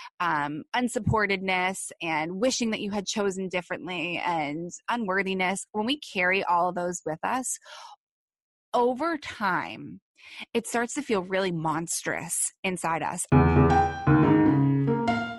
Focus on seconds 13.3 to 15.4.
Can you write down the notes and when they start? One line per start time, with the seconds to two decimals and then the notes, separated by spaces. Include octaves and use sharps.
13.32 E2
13.56 E2
13.70 G5
14.07 D#2
14.23 G#2
14.46 C#3
14.87 A#3
15.08 F5